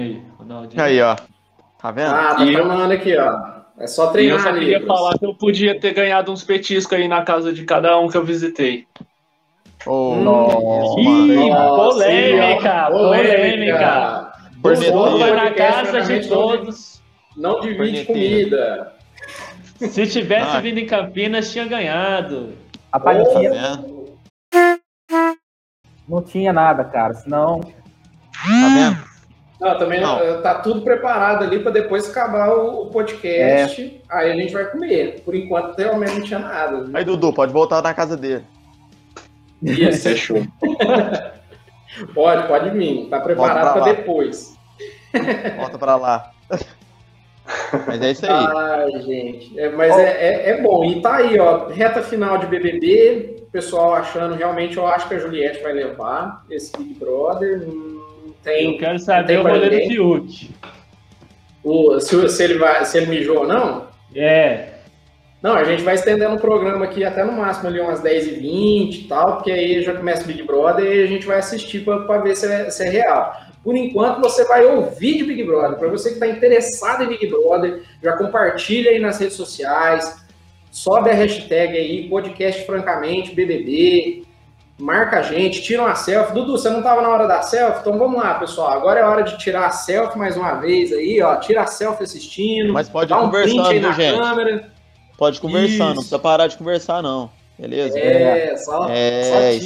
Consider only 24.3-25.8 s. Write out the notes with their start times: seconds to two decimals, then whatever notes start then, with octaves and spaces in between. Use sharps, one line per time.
24.53 F4
25.10 E4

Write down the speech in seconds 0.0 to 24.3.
aí. Ronaldinho. Aí, ó. Tá vendo? Ah, tá eu- chamando aqui, ó. É só E eu treinar, só queria Nicolas. falar que eu podia ter ganhado uns petiscos aí na casa de cada um que eu visitei. Ô, Nossa. mano. Ih, Nossa, polêmica, ó, polêmica. Dodô vai na casa de todos. Não divide Corneteiro. comida. Se tivesse Ah. vindo em Campinas, tinha ganhado. Rapaz, não Ô, tinha, vendo?